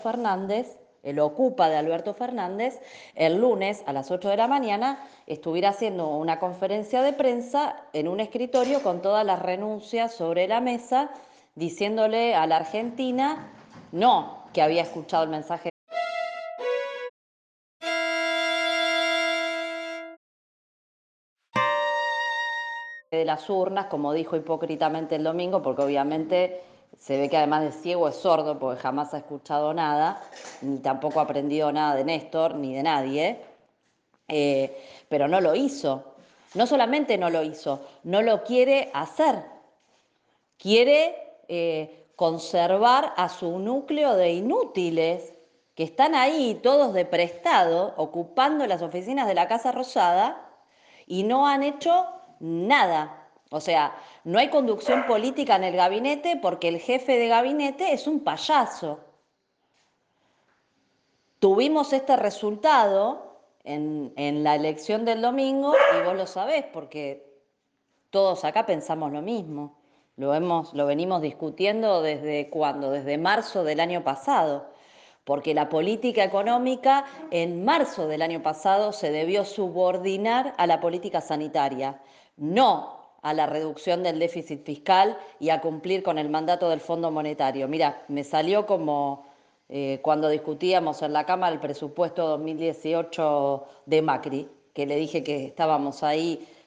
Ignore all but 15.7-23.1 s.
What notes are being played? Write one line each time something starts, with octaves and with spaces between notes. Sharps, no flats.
E5 F5
B4 C#5
E4 F5
C5 D5 A#5 A#6